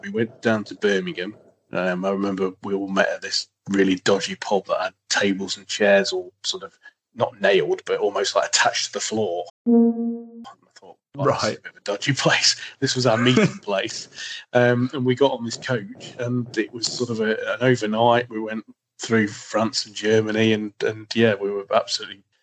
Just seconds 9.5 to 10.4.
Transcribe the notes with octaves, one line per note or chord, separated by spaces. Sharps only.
A#3